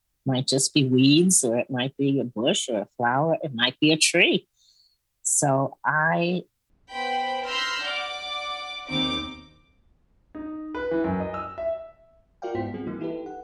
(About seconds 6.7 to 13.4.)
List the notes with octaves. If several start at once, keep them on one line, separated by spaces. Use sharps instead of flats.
B3 C5 G5 B5
B5 C6 E6 F6 G6 A#6
D5 F#5 D6
D#2 C4 D#4 D6
D#4
B4
E3
F#2
D#5
E6
E5
F4 F#4 A#4 D5 F5 G5
G#2 B3 E4 C5 B6
G3 C4 F4 F#4 G#4
E3 A#3 D#4
D#4 E4 G4 A4 B4
F#5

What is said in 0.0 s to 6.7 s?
Might just be weeds, or it might be a bush or a flower. It might be a tree so I